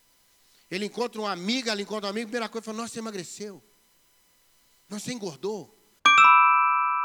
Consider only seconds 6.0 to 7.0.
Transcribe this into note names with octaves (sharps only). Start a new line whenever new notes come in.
D6 G6 D7
E6 E7
B5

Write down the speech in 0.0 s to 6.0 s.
Ele encontra uma amiga, ela encontra um amigo, primeira coisa, fala, nossa, você emagreceu. Nossa, você engordou.